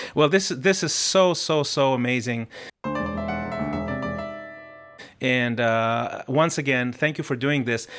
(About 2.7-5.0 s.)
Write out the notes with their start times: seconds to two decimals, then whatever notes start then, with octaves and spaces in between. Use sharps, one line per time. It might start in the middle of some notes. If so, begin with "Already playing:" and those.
2.84 D2 C5
2.95 D5
3.00 E1
3.06 D5
3.14 E1 E5
3.28 E1 F#5
3.44 E1
3.52 E5
3.59 D2
3.73 E1 E5
3.88 C3 D5
4.02 E1 D5
4.18 E5